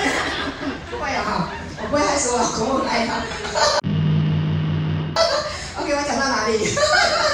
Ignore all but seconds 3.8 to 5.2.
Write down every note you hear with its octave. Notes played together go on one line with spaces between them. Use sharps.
F#1 G2 D#3 G#3